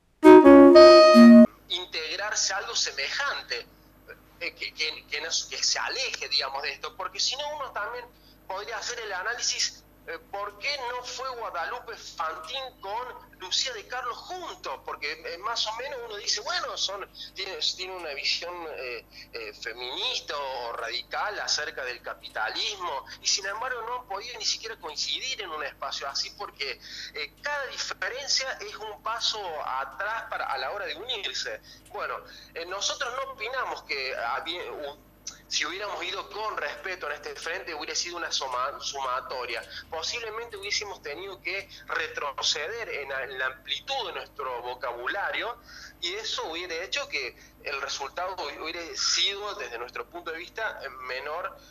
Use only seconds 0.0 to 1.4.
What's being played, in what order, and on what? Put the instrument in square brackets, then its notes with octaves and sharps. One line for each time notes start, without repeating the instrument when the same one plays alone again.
[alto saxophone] D#4 [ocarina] F#4
[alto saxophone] C#4 [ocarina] F4
[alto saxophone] D#5
[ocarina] A#3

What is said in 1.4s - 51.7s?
integrarse a algo semejante, que, que, que, se aleje, digamos, de esto, porque si no uno también podría hacer el análisis ¿por qué no fue Guadalupe Fantín con Lucía de Carlos juntos? Porque eh, más o menos uno dice, bueno, son tiene, una visión eh, feminista o radical acerca del capitalismo y sin embargo no han podido ni siquiera coincidir en un espacio así porque cada diferencia es un paso atrás para, a la hora de unirse. Bueno, nosotros no opinamos que había si hubiéramos ido con respeto en este frente, hubiera sido una sumatoria. Posiblemente hubiésemos tenido que retroceder en la amplitud de nuestro vocabulario y eso hubiera hecho que el resultado hubiera sido, desde nuestro punto de vista, menor